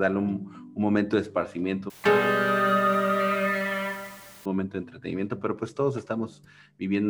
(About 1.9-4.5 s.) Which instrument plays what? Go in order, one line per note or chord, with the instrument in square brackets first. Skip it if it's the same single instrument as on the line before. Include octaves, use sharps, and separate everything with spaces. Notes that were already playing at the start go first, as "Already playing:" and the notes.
[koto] B2 G#3 A4 [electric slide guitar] G3 [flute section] D#5 D#6 F6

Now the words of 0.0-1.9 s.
darle un, momento de esparcimiento,